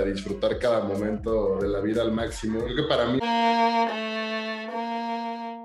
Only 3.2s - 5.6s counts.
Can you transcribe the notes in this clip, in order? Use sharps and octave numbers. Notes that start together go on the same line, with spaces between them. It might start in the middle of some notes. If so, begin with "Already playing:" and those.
Already playing: A#3
A3
A#3